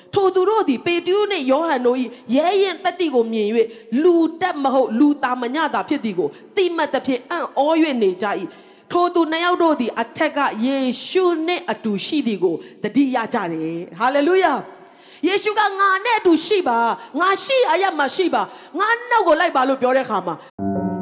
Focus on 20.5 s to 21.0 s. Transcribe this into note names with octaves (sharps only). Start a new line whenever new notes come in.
G2
F#3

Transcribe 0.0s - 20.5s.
ထိုသူတို့သည်ပေတျုနှင့်ယောဟန်တို့၏ရဲရင်တတိကိုမြင်၍လူတက်မဟုတ်လူတာမညတာဖြစ်သည်ကိုတိမှတ်သဖြင့်အံ့ဩ၍နေကြ၏ထိုသူနှစ်ယောက်တို့သည်အထက်ကယေရှုနှင့်အတူရှိသည်ကိုတတိယကြတယ်ဟာလေလုယာယေရှုကငါနဲ့အတူရှိပါငါရှိအရမှာရှိပါငါနောက်ကိုလိုက်ပါလို့ပြောတဲ့ခါမှာ